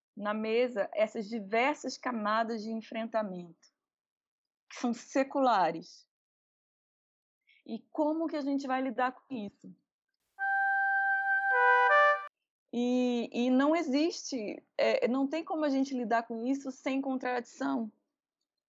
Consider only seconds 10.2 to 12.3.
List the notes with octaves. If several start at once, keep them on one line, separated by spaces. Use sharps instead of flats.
G5
B4
D5